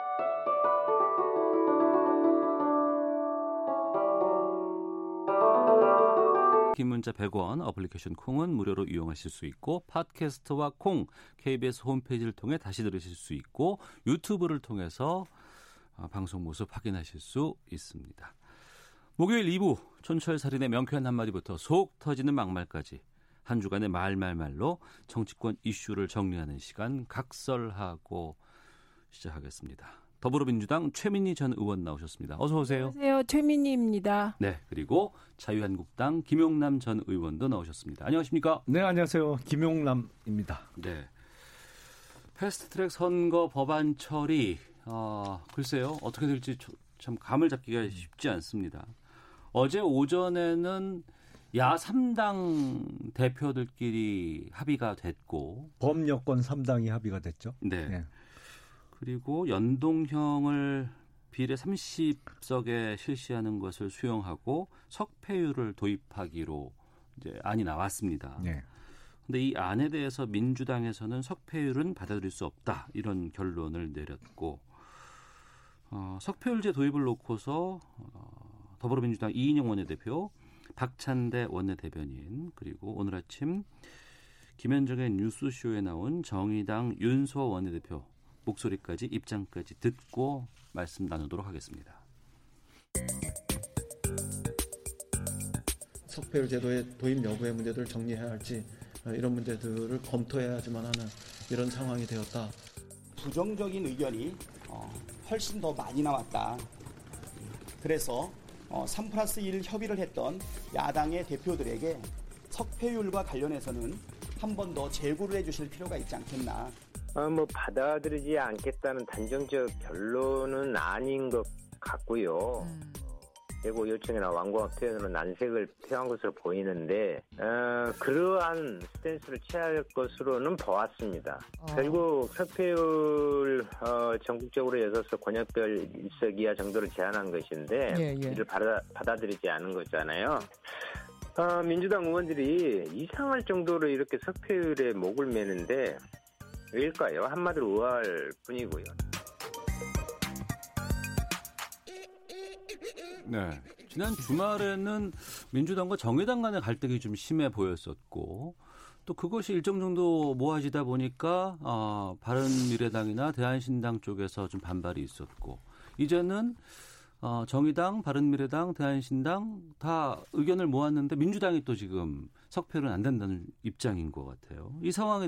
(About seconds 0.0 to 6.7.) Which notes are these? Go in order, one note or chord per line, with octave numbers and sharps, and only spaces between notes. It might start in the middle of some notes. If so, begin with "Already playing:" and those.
Already playing: D5 F#5
E5
D5
B4
A4
G4
F#4
E4
E4
D4
E4
F#4
D4
E4
E4
D4
C#4
G3
F#3
G3
A3
B3
A3
G3
A3
F#4
G4
A4